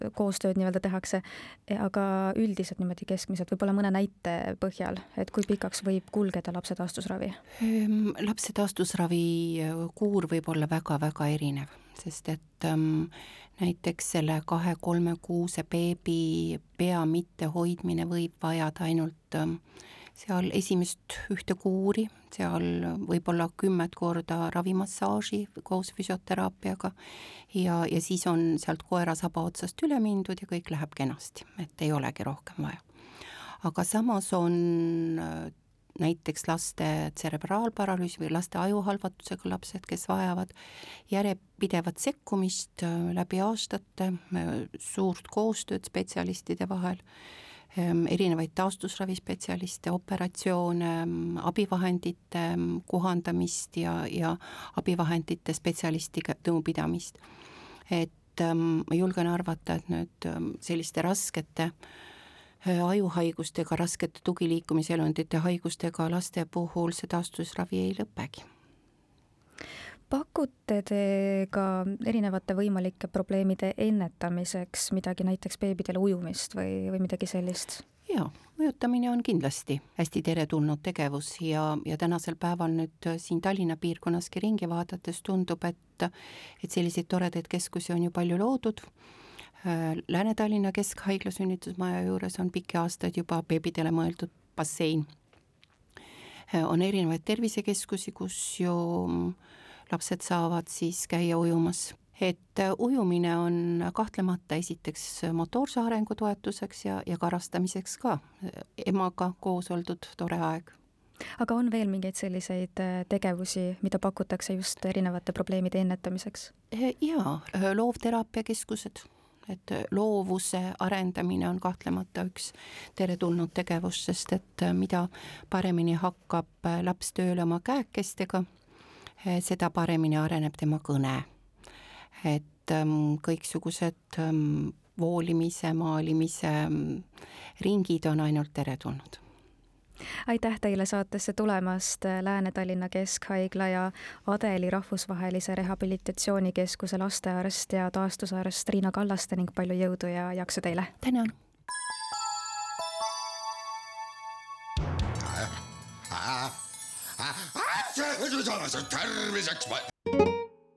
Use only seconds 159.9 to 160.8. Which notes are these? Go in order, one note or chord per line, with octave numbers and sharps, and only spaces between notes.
A#4
C#4
G#4
A#4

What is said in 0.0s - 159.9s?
koostööd nii-öelda tehakse, aga üldiselt niimoodi keskmiselt, võib-olla mõne näite põhjal, et kui pikaks võib kulgeda lapse taastusravi? Ehm, lapse taastusravi kuur võib olla väga-väga erinev sest et ähm, näiteks selle kahe-kolmekuuse beebi pea mittehoidmine võib vajada ainult ähm, seal esimest ühte kuuri, seal võib-olla kümmet korda ravimassaaži koos füsioteraapiaga ja, ja siis on sealt koera saba otsast üle mindud ja kõik läheb kenasti, et ei olegi rohkem vaja. aga samas on äh, näiteks laste tserebraalparalüüsi või laste ajuhalvatusega lapsed, kes vajavad järjepidevat sekkumist äh, läbi aastate, äh, suurt koostööd spetsialistide vahel, ähm, erinevaid taastusravispetsialiste, operatsioone, ähm, abivahendite ähm, kohandamist ja, ja abivahendite spetsialistiga nõupidamist. et ma julgen arvata, et nüüd selliste raskete Äh, ajuhaigustega, raskete tugiliikumiselundite haigustega laste puhul see taastusravi ei lõpegi pakute te ka erinevate võimalike probleemide ennetamiseks midagi, näiteks beebidele ujumist või, või midagi sellist? jaa, ujutamine on kindlasti hästi teretulnud tegevus ja, ja tänasel päeval nüüd siin Tallinna piirkonnaski ringi vaadates tundub, et et selliseid toredaid keskusi on ju palju loodud Äh, Lääne-Tallinna Keskhaigla sünnitusmaja juures on pikki aastaid juba beebidele mõeldud bassein. Äh, on erinevaid tervisekeskusi, kus ju mm, lapsed saavad siis käia ujumas. et äh, ujumine on kahtlemata esiteks motoorse arengu toetuseks ja, ja karastamiseks ka, emaga koos oldud tore aeg aga on veel mingeid selliseid tegevusi, mida pakutakse just erinevate probleemide ennetamiseks? jaa, loovteraapiakeskused et loovuse arendamine on kahtlemata üks teretulnud tegevus, sest et mida paremini hakkab laps tööle oma käekestega, seda paremini areneb tema kõne. et ähm, kõiksugused ähm, voolimise, maalimise ähm, ringid on ainult teretulnud aitäh teile saatesse tulemast, Lääne-Tallinna Keskhaigla ja Adeli Rahvusvahelise Rehabilitatsioonikeskuse lastearst ja taastusarst Riina Kallaste ning palju jõudu ja jaksu teile! tänan! terviseks,